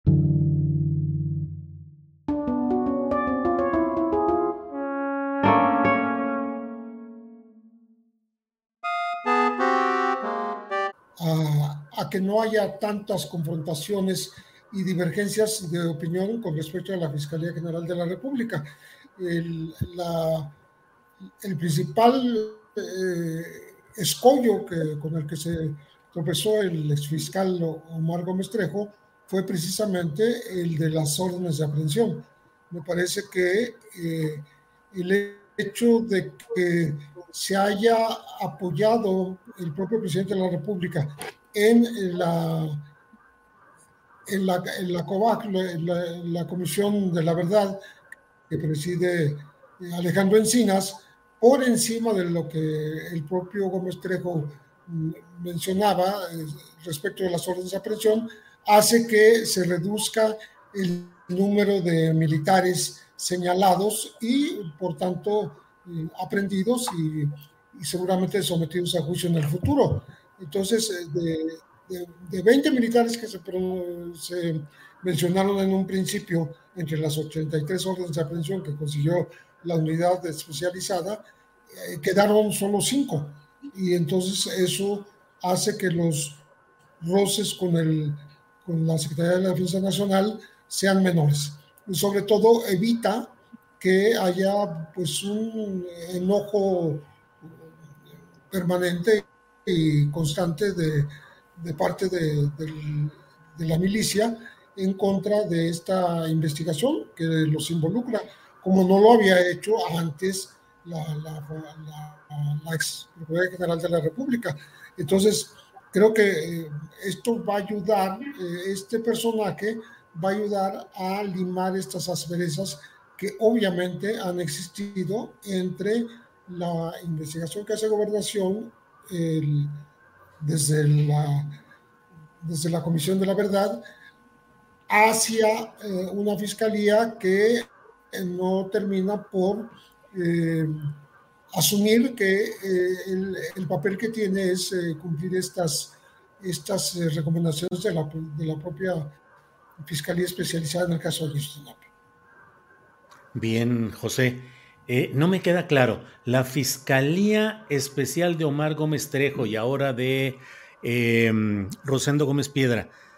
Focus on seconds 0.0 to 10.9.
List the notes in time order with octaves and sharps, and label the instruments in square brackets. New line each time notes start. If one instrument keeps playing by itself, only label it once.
[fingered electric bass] F#2 D3 E3
[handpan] D4
B3
F#4
C#4
D5
C4
F4
C#5
E4
E4
G#4
F4
[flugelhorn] C#4
[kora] A3 A#3 D4
C#5
[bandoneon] F5 D#6
B3 G#4 A5
C4 F#4 G4
G#3 A#3
G4 D5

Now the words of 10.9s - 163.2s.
a, a, que no haya tantas confrontaciones y divergencias de opinión con respecto a la Fiscalía General de la República. El, la, el principal eh, escollo que, con el que se tropezó el exfiscal Omar Gómez Trejo fue precisamente el de las órdenes de aprehensión. Me parece que eh, el hecho de que se haya apoyado el propio presidente de la República en la, en la, en COVAC, la, la Comisión de la Verdad, que preside Alejandro Encinas, por encima de lo que el propio Gómez Trejo mencionaba eh, respecto de las órdenes de aprehensión, hace que se reduzca el número de militares señalados y, por tanto, eh, aprendidos y, y seguramente sometidos a juicio en el futuro. Entonces, de, de, 20 militares que se, se, mencionaron en un principio entre las 83 órdenes de aprehensión que consiguió la unidad especializada, eh, quedaron solo 5. Y entonces eso hace que los roces con, el, con la Secretaría de la Defensa Nacional sean menores. Y sobre todo evita que haya pues un enojo permanente y constante de, de parte de, la milicia en contra de esta investigación que los involucra, como no lo había hecho antes la, ex Procuraduría General de la República. Entonces, creo que eh, esto va a ayudar, eh, este personaje va a ayudar a limar estas asperezas que obviamente han existido entre la investigación que hace gobernación, desde la, desde la Comisión de la Verdad hacia eh, una fiscalía que no termina por eh, asumir que el, papel que tiene es cumplir estas, estas recomendaciones de la, de la, propia Fiscalía Especializada en el caso de Ayotzinapa. Bien, José. Eh, no me queda claro, la Fiscalía Especial de Omar Gómez Trejo y ahora de em, Rosendo Gómez Piedra,